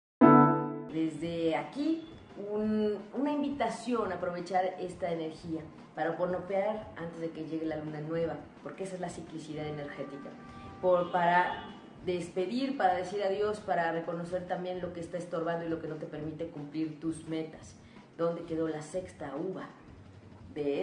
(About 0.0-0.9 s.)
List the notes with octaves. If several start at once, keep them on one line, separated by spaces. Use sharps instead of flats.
D3 B3 E4 A4